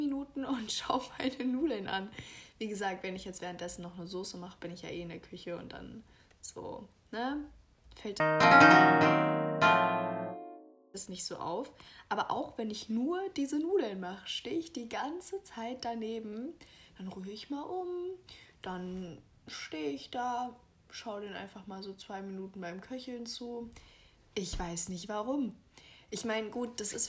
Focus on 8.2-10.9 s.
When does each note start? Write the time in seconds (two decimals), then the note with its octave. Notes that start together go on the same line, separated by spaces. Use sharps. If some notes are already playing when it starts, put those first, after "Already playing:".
Already playing: D#3 D#4
8.40 A#2 F3 A#3 C4
8.51 C#4
8.60 D#3 D#4
8.70 F#3 F#4
9.01 D#3 F#3 C4
9.61 A2 F3 F#3 A3 C4 F4